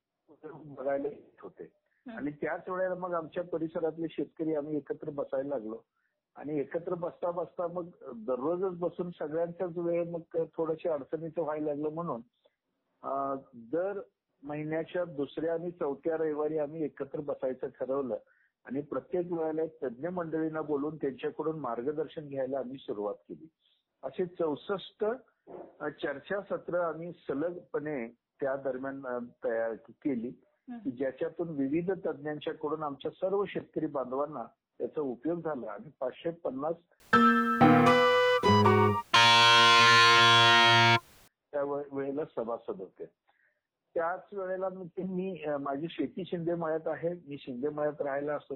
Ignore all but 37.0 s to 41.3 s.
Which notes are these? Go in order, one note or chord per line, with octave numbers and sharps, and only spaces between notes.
A#3 E6 G6 A6
A#2 D#3 B3 G5
B4 D6
G#2 G#4 B4 B5
F#4 A#5 D6
F4 A#4